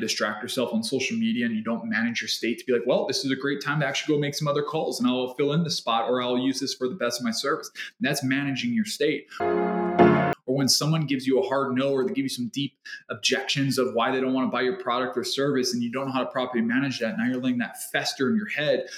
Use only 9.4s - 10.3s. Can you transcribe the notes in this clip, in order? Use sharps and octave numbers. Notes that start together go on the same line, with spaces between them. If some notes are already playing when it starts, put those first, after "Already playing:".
Already playing: F#2 F3 A3 F4 G#4
F#2 D3 F3 A3 F4 G#4